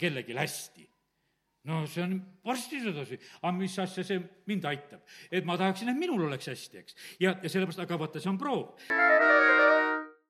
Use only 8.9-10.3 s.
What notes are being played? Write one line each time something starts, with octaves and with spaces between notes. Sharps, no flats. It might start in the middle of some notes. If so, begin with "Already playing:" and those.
Already playing: C#4 E4 A4
F5
D#5
D#4 F#4 A#4 E5
D5
C#5
C5
D5
D#5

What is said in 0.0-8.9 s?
kellelgi hästi? no see on varsti sedasi, aga mis asja see mind aitab? et ma tahaksin, et minul oleks hästi, eks. ja, ja sellepärast, aga vaata, see on proov.